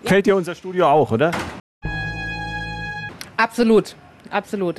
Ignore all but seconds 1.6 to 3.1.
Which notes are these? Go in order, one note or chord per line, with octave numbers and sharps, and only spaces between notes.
A1 D#3 G#5